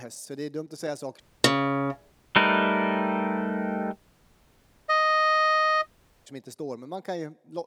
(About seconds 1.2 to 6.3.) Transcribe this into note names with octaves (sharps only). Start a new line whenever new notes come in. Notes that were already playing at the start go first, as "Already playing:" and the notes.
C#3
G3 A3 D#4 A#4 B4
D#5